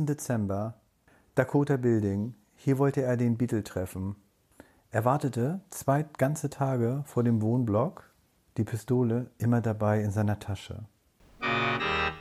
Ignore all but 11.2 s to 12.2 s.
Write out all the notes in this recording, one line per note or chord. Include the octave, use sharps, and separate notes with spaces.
A#2 C#3 F#4 D#5 D6
D#2 G3 G4 G#4 E6 A#6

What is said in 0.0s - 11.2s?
Dezember, Dakota Building, hier wollte er den Beatle treffen. Er wartete zwei ganze Tage vor dem Wohnblock, die Pistole immer dabei in seiner Tasche.